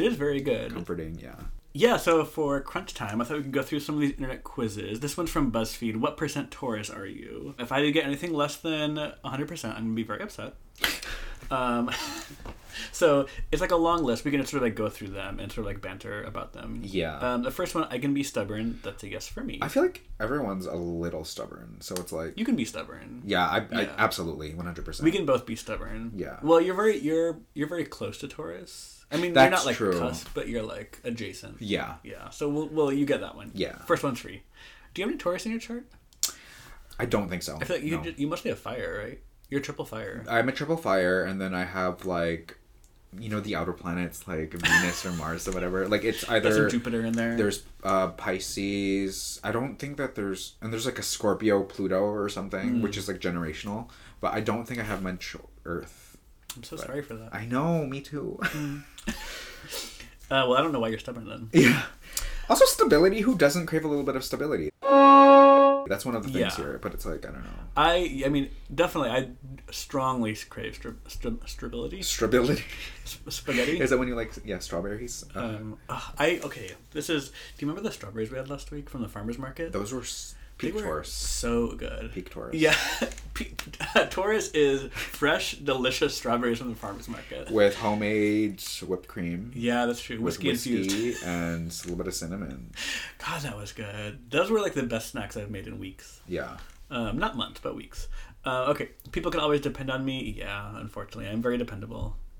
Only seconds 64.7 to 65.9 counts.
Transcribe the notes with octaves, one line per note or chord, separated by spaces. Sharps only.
C#4 C#5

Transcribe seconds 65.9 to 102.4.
That's one of the things Yeah. here. But it's like I don't know. I I mean definitely I strongly crave stri- stri- stability. Stability. Sp- spaghetti. Is that when you like yeah strawberries? Uh, um, ugh, I okay. This is. Do you remember the strawberries we had last week from the farmers market? those were They peak were Taurus. So good. Peak Taurus. Yeah, Pe- Taurus is fresh, delicious strawberries from the farmers market. With homemade whipped cream. Yeah, that's true. with Whiskey, infused. whiskey and a little bit of cinnamon. God, that was good. Those were like the best snacks I've made in weeks. Yeah. Um, not months, but weeks. Uh, okay, people can always depend on me. Yeah, unfortunately, I'm very dependable.